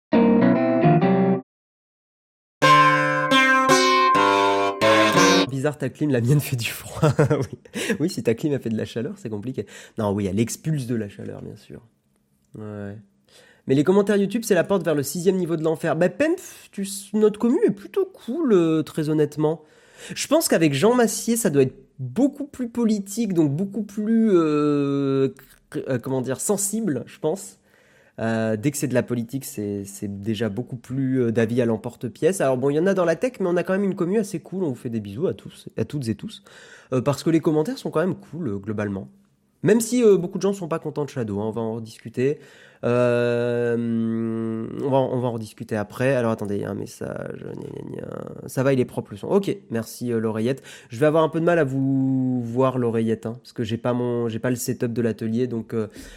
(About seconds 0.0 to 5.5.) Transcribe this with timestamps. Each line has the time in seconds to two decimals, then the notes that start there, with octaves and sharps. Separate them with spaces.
0.13 G2 B2 A#3 C4 D#4
0.41 B2 F#3 C#4 E4 B4
0.55 B2 C4 E4
0.83 A#2 D3 D#3 F3 F#4 F5
1.02 C3 F#3 G3 G4
2.62 D3 C5
3.31 C4
3.69 C4 F#4
4.15 G2
4.81 G#2
5.14 F#2 F3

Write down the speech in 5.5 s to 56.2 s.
Bizarre ta clim, la mienne fait du froid. oui. oui, si ta clim a fait de la chaleur, c'est compliqué. Non, oui, elle expulse de la chaleur, bien sûr. Ouais. Mais les commentaires YouTube, c'est la porte vers le sixième niveau de l'enfer. Bah, Penf, tu... notre commu est plutôt cool, euh, très honnêtement. Je pense qu'avec Jean Massier, ça doit être beaucoup plus politique, donc beaucoup plus, euh, euh, sensible, je pense. Dès que c'est de la politique, c'est déjà beaucoup plus d'avis à l'emporte-pièce. Alors bon, il y en a dans la tech, mais on a quand même une commu assez cool. On vous fait des bisous à tous, à toutes et tous, parce que les commentaires sont quand même cool globalement. Même si beaucoup de gens sont pas contents de Shadow, hein, on va en rediscuter. Euh, on, va, en rediscuter après. Alors attendez, il y a un message. Ça va, il est propre le son. Ok, merci euh, l'oreillette. Je vais avoir un peu de mal à vous voir l'oreillette, hein, parce que j'ai pas mon, pas le setup de l'atelier, donc euh,